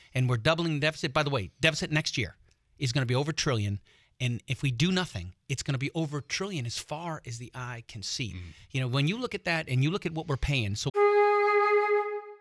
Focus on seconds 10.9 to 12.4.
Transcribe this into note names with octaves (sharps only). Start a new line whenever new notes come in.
G#4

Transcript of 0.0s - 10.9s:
and we're doubling the deficit. By the way, deficit next year is going to be over a trillion. And if we do nothing, it's going to be over a trillion as far as the eye can see. Mm-hmm. You know, when you look at that and you look at what we're paying, so